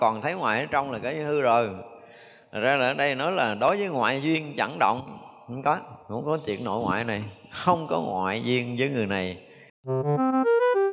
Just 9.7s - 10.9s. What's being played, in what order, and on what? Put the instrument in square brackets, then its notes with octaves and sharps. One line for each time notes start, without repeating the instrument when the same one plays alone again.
[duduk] C3
D3
C4
C4
A#4
B4
G4